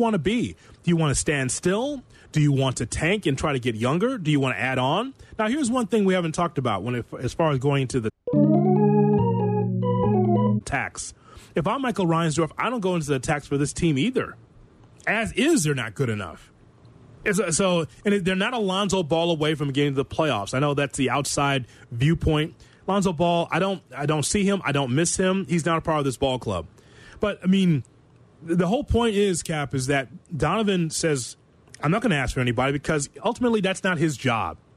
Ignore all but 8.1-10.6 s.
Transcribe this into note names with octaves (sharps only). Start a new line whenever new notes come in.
B4
D3 G#3 D4 D5
D#4 D#5
F4 F5
F#4 F#5
G#4 G#5
G#5
A#2 F#3 A#4 A#5
G#4 G#5
B4 B5
A#2 G#3 G#4 G#5
F#4 F#5
F4 F5
B4 B5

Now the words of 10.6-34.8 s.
tax. If I'm Michael Reinsdorf, I don't go into the tax for this team either. As is, they're not good enough. It's- so, and they're not a Lonzo Ball away from getting to the playoffs. I know that's the outside viewpoint, Lonzo Ball, I don't I don't see him. I don't miss him. He's not a part of this ball club. But I mean, the whole point is, Kap, is that Donovan says, I'm not going to ask for anybody because ultimately that's not his job